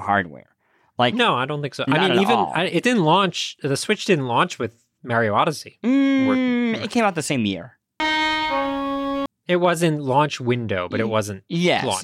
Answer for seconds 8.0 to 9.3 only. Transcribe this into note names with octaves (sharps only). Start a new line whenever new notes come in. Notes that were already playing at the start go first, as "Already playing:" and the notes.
Already playing: D#4
C#4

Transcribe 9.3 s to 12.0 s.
It wasn't launch window, but it wasn't. Yes, Launch.